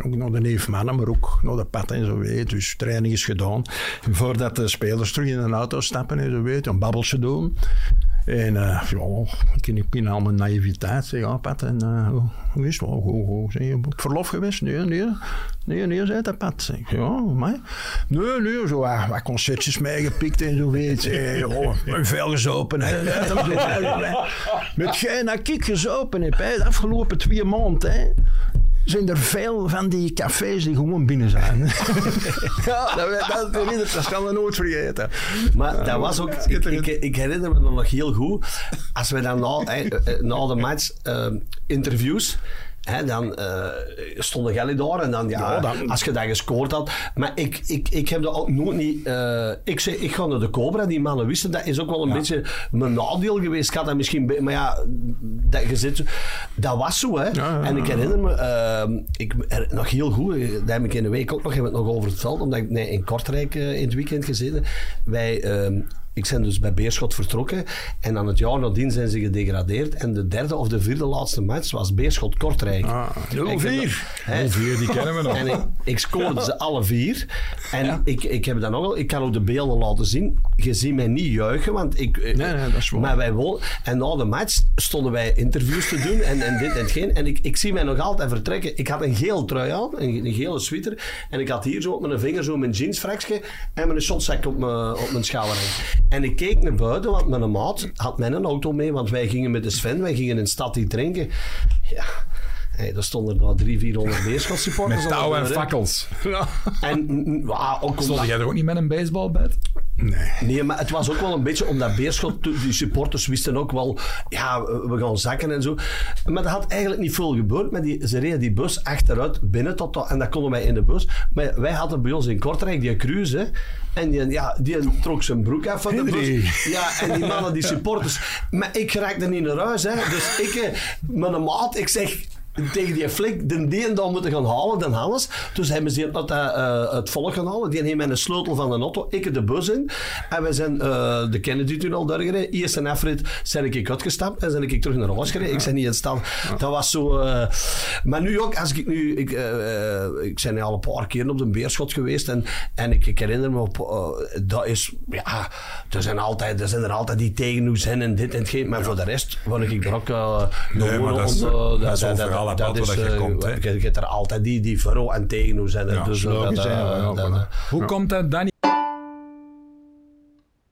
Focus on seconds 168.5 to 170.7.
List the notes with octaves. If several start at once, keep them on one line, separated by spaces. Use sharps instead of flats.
D4 A5 B5